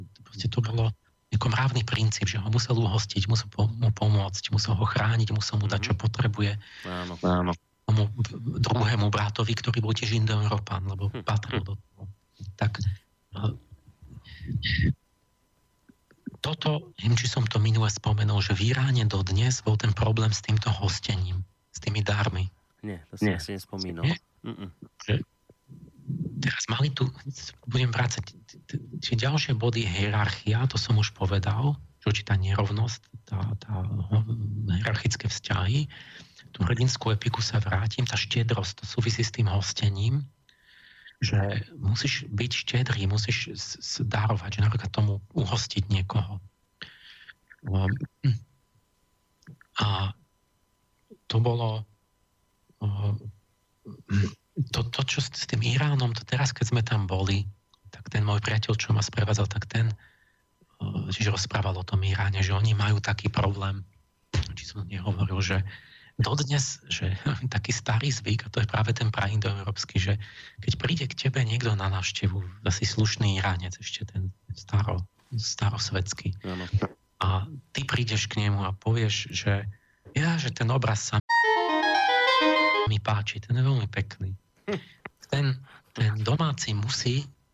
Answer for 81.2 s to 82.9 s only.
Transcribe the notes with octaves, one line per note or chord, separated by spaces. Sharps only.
A#5
A4
F4
D#4
G#5
G5
B4
C5
D#4
C6
G#4